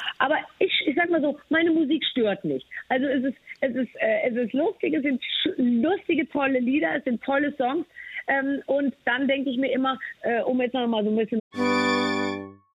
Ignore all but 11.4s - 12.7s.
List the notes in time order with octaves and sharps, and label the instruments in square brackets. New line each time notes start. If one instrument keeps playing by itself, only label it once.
[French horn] G2 [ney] B3 [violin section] C#6 A6 D7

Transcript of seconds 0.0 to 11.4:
Aber ich, ich sag mal so, meine Musik stört nicht. Also es ist, es ist, äh, es ist lustig, es sind lustige, tolle Lieder, es sind tolle Songs. Ähm, und dann denke ich mir immer, äh, um jetzt noch mal so ein bisschen